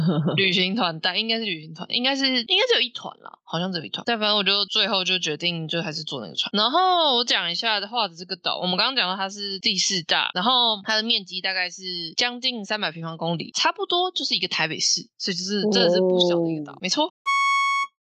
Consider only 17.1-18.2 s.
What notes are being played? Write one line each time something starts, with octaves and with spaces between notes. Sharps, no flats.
C#6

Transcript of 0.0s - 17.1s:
旅行团带，应该是旅行团，应该是应该只有一团啦，好像只有一团。但反正我就最后就决定就还是坐那个船。然后我讲一下的话的这个岛，我们刚刚讲到它是第四大，然后它的面积大概是将近三百平方公里，差不多就是一个台北市，所以就是真的是不小的一个岛，没错。